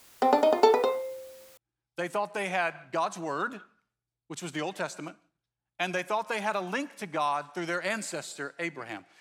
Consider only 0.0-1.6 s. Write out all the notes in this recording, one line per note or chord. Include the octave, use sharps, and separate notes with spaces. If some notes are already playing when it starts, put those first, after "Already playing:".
C4
D4
D#4
F4
A4
B4
C5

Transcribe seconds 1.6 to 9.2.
They thought they had God's Word, which was the Old Testament, and they thought they had a link to God through their ancestor, Abraham.